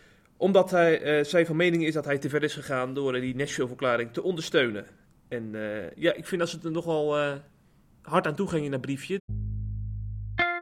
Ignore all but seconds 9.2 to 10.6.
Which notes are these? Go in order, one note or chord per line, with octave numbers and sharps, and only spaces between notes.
G#1
F4 F5